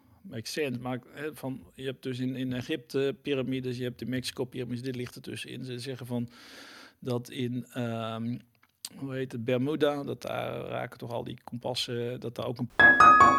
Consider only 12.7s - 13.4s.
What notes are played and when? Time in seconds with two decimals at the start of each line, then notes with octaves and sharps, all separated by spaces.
12.80 G#6
13.00 D#6
13.20 C#6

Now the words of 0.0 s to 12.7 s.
makes sense. Maar van, je hebt dus in, in Egypte piramides, je hebt in Mexico piramides, dit ligt er tussenin. Ze zeggen van dat in um, hoe heet het, Bermuda, dat daar raken toch al die kompassen, dat daar ook een